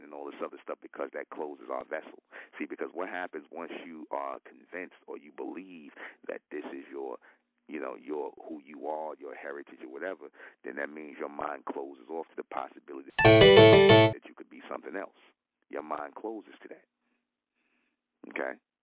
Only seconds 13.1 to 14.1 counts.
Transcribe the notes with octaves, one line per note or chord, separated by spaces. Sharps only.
A5
A2 G5
G3 B4
A2 A4
G3
A2 A4